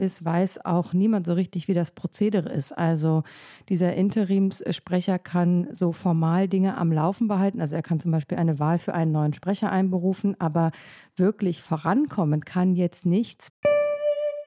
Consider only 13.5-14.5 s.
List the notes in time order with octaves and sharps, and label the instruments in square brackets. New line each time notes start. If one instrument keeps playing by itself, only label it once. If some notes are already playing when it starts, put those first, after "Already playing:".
[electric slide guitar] D5